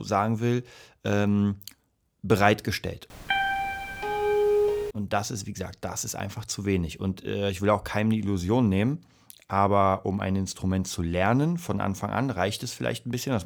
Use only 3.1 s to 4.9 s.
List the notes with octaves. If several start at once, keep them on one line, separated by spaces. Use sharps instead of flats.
G5
G#4
A#4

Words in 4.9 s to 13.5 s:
Und das ist, wie gesagt, das ist einfach zu wenig. Und äh, ich will auch keinem die Illusion nehmen, aber um ein Instrument zu lernen von Anfang an, reicht es vielleicht ein bisschen, dass